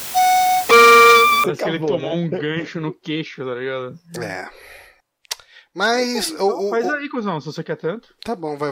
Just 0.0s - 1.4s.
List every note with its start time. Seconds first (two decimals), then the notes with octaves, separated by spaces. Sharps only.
0.15 F#5
0.70 A#4 D6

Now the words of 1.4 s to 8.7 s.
Parece que ele acabou, tomou né? um gancho no queixo, tá ligado? É. Mas. o- o- Faz aí, cuzão, se você quer tanto. Tá bom, vai,